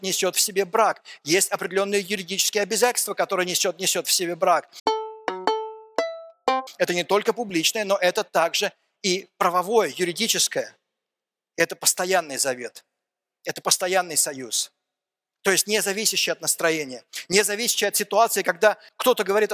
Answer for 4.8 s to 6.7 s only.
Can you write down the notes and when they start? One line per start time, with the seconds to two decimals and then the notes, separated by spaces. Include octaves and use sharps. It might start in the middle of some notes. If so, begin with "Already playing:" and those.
4.87 A4
5.28 F#3
5.47 A4
5.98 E5
6.48 C4